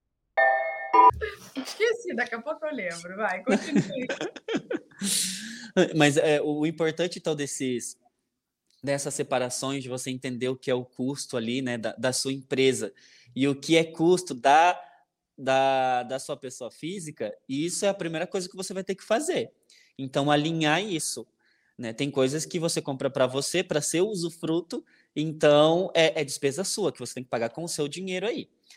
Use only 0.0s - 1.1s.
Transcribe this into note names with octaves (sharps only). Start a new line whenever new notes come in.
E5 G5
F4 A4 G5 B5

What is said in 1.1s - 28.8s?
Esqueci, daqui a pouco eu lembro. Vai, continue. Mas é, o importante, então, desses, dessas separações, de você entender o que é o custo ali, né, da, da sua empresa e o que é custo da, da, da sua pessoa física, isso é a primeira coisa que você vai ter que fazer. Então, alinhar isso. Né? Tem coisas que você compra para você, para seu usufruto, então é, é, despesa sua, que você tem que pagar com o seu dinheiro aí.